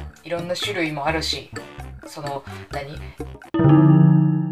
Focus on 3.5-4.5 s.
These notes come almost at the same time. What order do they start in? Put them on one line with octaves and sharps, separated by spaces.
E4 F3 D3 D#4